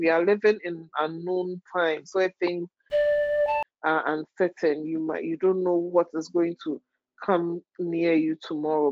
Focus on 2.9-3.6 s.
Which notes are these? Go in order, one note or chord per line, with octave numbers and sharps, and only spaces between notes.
D5
A5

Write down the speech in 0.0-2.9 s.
We are living in unknown times where things